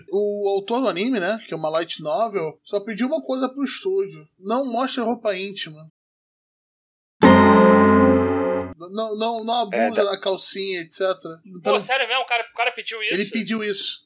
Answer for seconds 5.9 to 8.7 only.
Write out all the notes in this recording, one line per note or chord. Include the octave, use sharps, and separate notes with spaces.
F#2 G#3 C4 A4 A#5 C6